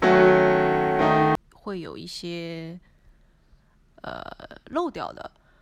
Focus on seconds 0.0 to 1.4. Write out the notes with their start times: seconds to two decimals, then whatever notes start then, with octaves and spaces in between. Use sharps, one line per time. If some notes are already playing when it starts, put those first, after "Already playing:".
0.02 D#3 F#3 A3 C#4 F#4
0.99 D#3 A3 D#4